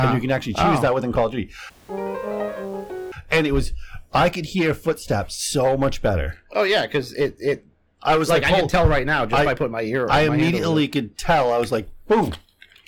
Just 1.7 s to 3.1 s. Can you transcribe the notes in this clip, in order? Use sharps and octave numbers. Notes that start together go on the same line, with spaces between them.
G3 G#4
A#4
B4
C5
G#3 D5
E5
D#5
C#5
G3 C5
G#4
F#4